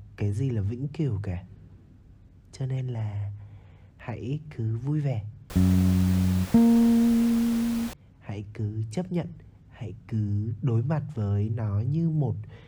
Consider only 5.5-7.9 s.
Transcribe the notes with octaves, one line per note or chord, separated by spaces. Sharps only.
F#2
A#3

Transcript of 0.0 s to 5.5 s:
cái gì là vĩnh cửu cả. Cho nên là hãy cứ vui vẻ,